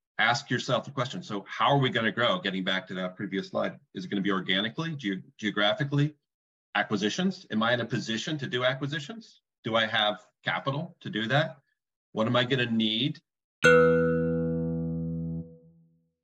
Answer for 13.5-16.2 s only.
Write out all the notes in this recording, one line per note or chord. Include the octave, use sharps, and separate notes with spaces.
E2 B4 F6 F#6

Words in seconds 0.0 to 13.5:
ask yourself the question. So, how are we going to grow? Getting back to that previous slide, is it going to be organically, ge- geographically, acquisitions? Am I in a position to do acquisitions? Do I have capital to do that? What am I going to need